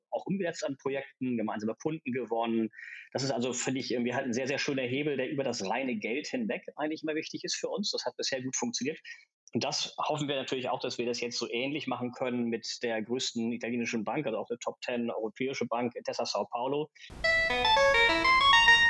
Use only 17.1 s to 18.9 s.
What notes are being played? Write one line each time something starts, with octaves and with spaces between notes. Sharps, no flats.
E5
B3
A5
C#5
A#4
E4
C6
C#6
A#5
A#5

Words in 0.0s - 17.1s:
auch umgesetzt an Projekten, gemeinsame Kunden gewonnen. Das ist also, finde ich, irgendwie halt ein sehr, sehr schöner Hebel, der über das reine Geld hinweg eigentlich immer wichtig ist für uns. Das hat bisher gut funktioniert. Und das hoffen wir natürlich auch, dass wir das jetzt so ähnlich machen können mit der größten italienischen Bank, also auch der Top 10 europäische Bank, Intesa Sao Paulo,